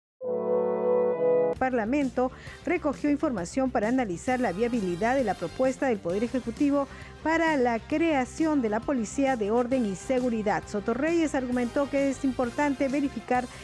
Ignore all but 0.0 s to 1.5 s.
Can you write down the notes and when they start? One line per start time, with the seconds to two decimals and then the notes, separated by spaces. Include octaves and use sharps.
0.22 A2 F#3 A3 B4
1.14 C#3 E3 G#3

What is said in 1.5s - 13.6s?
Parlamento recogió información para analizar la viabilidad de la propuesta del Poder Ejecutivo para la creación de la Policía de Orden y Seguridad. Soto Reyes argumentó que es importante verificar